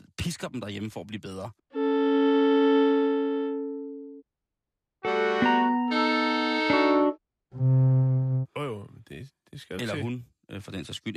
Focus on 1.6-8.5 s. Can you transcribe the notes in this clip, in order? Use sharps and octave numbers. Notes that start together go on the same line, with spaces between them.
C#4 A4
G3 A3 F#4 A4
B3 A#5
D#4 A4
D4 F#4
C3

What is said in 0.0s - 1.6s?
pisker dem derhjemme for at blive bedre.